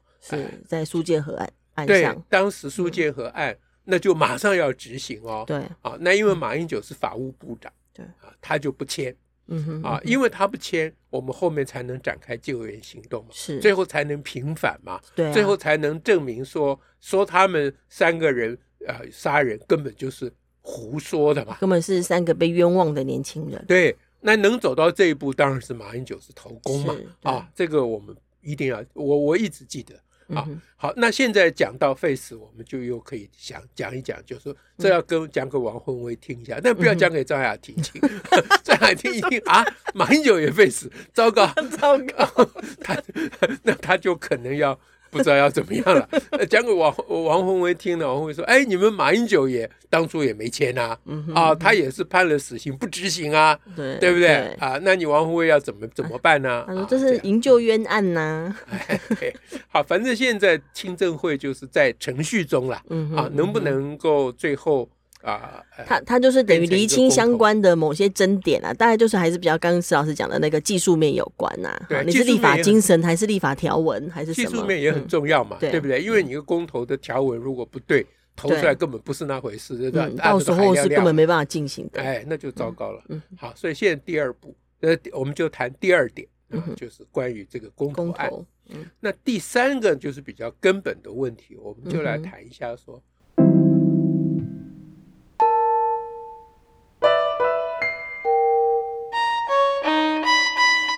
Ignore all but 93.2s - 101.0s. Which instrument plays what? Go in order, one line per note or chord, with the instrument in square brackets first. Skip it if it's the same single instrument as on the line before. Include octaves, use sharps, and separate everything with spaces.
[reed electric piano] D#3 F#3 G3 C4 D#4 E4
[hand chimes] A#4 A5
[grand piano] B4 D5 E5
B4 E5
C7
[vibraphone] A#4 G5
[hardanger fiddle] A#5
C#5
D#4
B5
B5